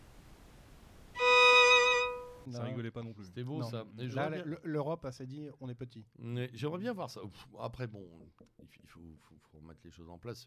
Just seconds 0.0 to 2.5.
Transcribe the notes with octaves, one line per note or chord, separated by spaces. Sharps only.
B4 D#6